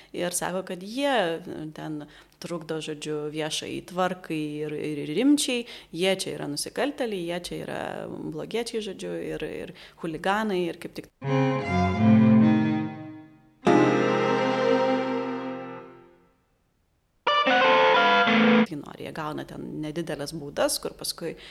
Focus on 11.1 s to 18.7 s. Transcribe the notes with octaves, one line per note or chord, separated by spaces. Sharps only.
C#3 C4
F#2 F5
A2 C3
D#3
C3 F3 G#3 C4 D4 D#4 F4 A#4
D5
C4 F#5
A4 C5
B4 F5
A3 B3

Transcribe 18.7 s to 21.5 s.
tai nori. Jie gauna ten nedidelės baudas, kur paskui